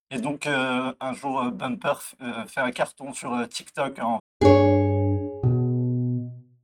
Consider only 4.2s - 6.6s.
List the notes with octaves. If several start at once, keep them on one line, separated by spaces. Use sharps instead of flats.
G2 D4 G#4 C#5
B2